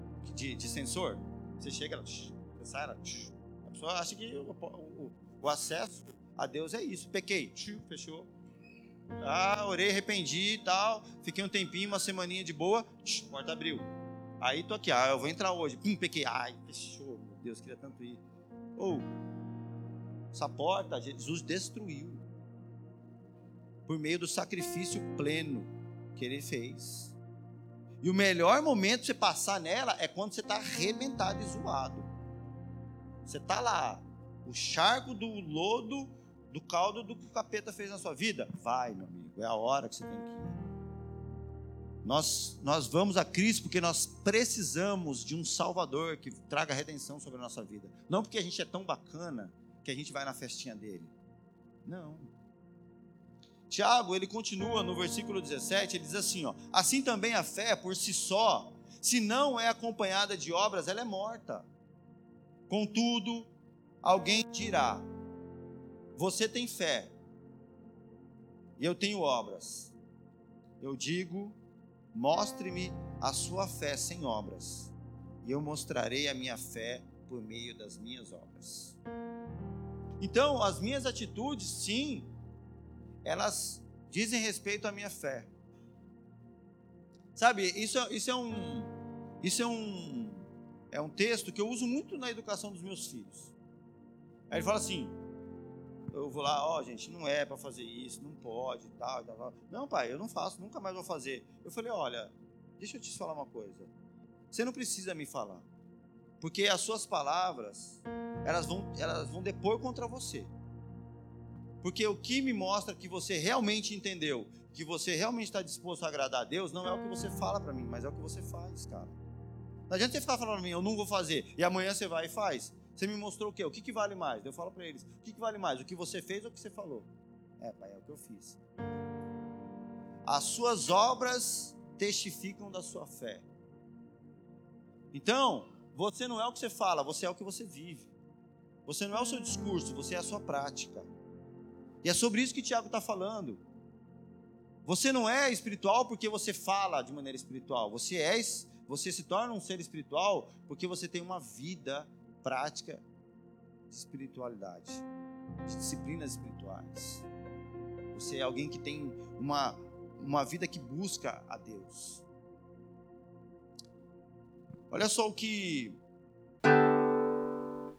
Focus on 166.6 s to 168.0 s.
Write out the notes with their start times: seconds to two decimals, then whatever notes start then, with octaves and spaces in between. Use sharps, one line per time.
166.64 D3 B3 G4 A4